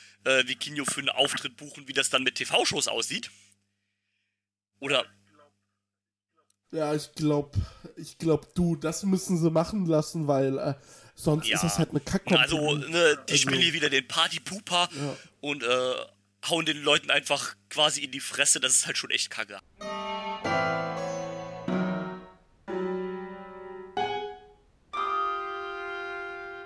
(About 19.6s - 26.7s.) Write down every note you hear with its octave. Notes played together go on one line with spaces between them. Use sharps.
G3 A3 D#5
A2 E3 B3 C4 D5 F5 B6 F7
C#5
E2 D#3 F#3
F#3 G3
G#4 F#5 G#5
F4 G4 D6 D#6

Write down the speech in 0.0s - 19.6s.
äh, Vikingo für einen Auftritt buchen, wie das dann mit TV-Shows aussieht. Oder Ja, ich glaub, ich glaub, du, das müssen sie machen lassen, weil äh, sonst Ja. ist das halt eine Kack. Also, ne, die Also- spielen hier wieder den Party-Pooper Ja. und äh, hauen den Leuten einfach quasi in die Fresse. Das ist halt schon echt kacke